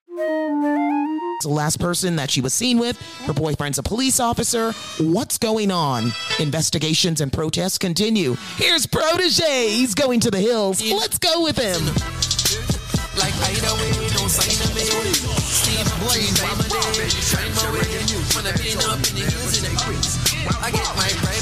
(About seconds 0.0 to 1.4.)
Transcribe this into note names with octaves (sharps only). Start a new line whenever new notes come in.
F4
D#5
D#4
D4
D5
F5
G#5
D#4 A#5
F4